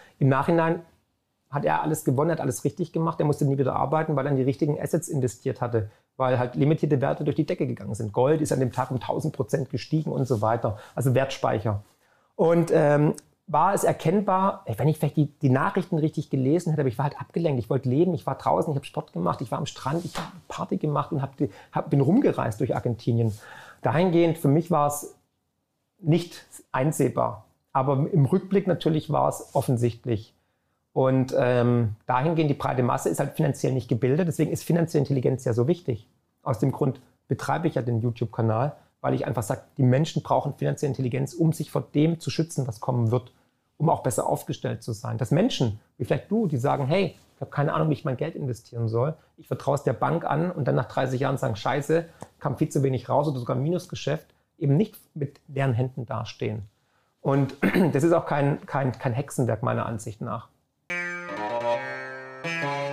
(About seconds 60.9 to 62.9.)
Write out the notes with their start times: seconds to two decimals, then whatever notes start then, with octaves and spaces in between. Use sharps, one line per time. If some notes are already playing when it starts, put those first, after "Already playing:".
Already playing: F3
61.29 G2
61.37 G#2
61.49 A#2
61.60 A#2
61.73 C3
62.44 E3
62.62 C#3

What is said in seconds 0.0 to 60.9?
Im Nachhinein hat er alles gewonnen, hat alles richtig gemacht. Er musste nie wieder arbeiten, weil er in die richtigen Assets investiert hatte, weil halt limitierte Werte durch die Decke gegangen sind. Gold ist an dem Tag um 1000 Prozent gestiegen und so weiter. Also Wertspeicher. Und ähm, war es erkennbar, wenn ich vielleicht die, die Nachrichten richtig gelesen hätte, aber ich war halt abgelenkt. Ich wollte leben, ich war draußen, ich habe Sport gemacht, ich war am Strand, ich habe Party gemacht und hab, hab, bin rumgereist durch Argentinien. Dahingehend, für mich war es nicht einsehbar. Aber im Rückblick natürlich war es offensichtlich. Und ähm, dahingehend, die breite Masse ist halt finanziell nicht gebildet. Deswegen ist finanzielle Intelligenz ja so wichtig. Aus dem Grund betreibe ich ja den YouTube-Kanal, weil ich einfach sage, die Menschen brauchen finanzielle Intelligenz, um sich vor dem zu schützen, was kommen wird um auch besser aufgestellt zu sein. Dass Menschen, wie vielleicht du, die sagen, hey, ich habe keine Ahnung, wie ich mein Geld investieren soll, ich vertraue es der Bank an und dann nach 30 Jahren sagen, scheiße, kam viel zu wenig raus oder sogar ein Minusgeschäft, eben nicht mit leeren Händen dastehen. Und das ist auch kein, kein, kein Hexenwerk meiner Ansicht nach.